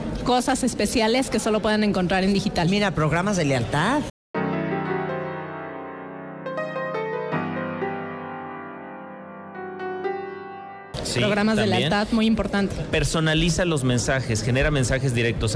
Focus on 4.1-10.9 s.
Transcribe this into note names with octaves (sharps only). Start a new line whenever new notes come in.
F#2 D#3 F#3 A3 D#4
D#4
E4
G4
F#4
G4
C5
C5
D#5
C5
A4
B4
G2 E3 B3 D#5
C5
G4
F#4
F#4
G4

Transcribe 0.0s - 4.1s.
cosas especiales que solo pueden encontrar en digital. Mira, programas de lealtad.